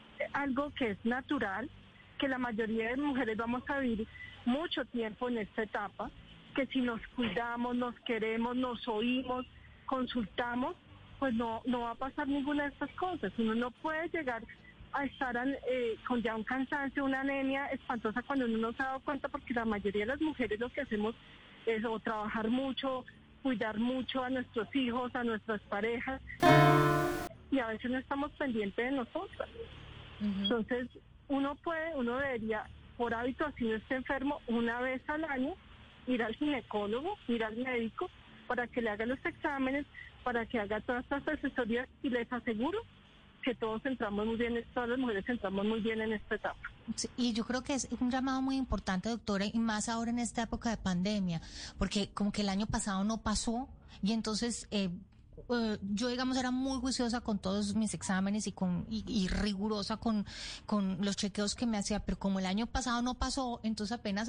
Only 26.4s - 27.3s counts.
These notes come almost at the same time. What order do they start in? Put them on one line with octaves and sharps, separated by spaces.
F4 D#4 D3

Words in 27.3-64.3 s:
y a veces no estamos pendientes de nosotras. Entonces, uno puede, uno debería, por hábito, así no esté enfermo, una vez al año, ir al ginecólogo, ir al médico, para que le haga los exámenes, para que haga todas estas asesorías y les aseguro que todos entramos muy bien, todas las mujeres entramos muy bien en esta etapa. y yo creo que es un llamado muy importante, doctora, y más ahora en esta época de pandemia, porque como que el año pasado no pasó y entonces eh, eh, yo digamos era muy juiciosa con todos mis exámenes y con y, rigurosa con con los chequeos que me hacía pero como el año pasado no pasó entonces apenas